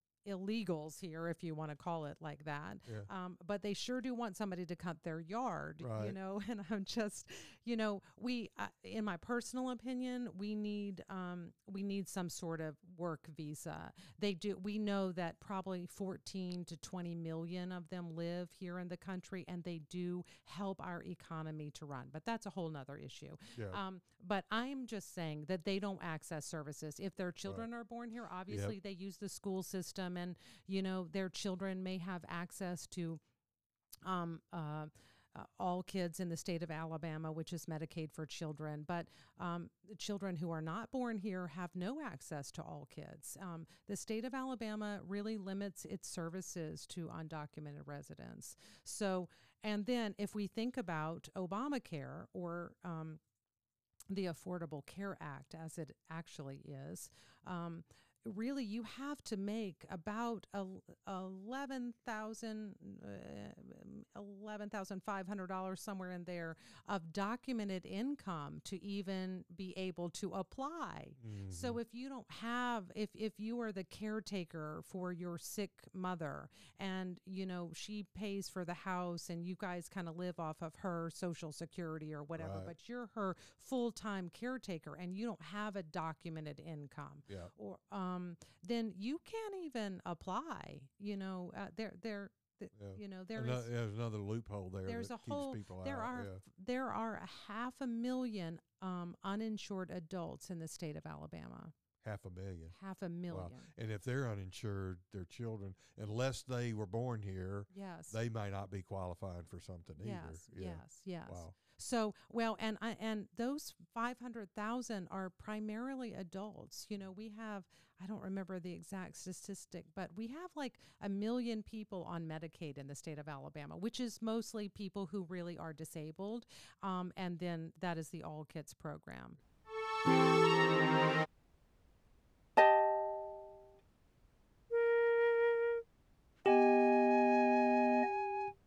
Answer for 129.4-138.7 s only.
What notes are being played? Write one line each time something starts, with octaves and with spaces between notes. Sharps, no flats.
A4 C#6 E6
E3 C4 G4
D#3 C4 A#5
G4 D#5 A5
A#4
B3 G4 D#5 G#5